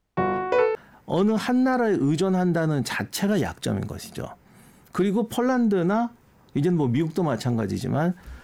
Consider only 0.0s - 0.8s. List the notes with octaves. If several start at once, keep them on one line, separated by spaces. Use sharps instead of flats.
G1 F#4
B4
A4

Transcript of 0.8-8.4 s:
어느 한 나라에 의존한다는 자체가 약점인 것이죠. 그리고 폴란드나 이젠 뭐 미국도 마찬가지지만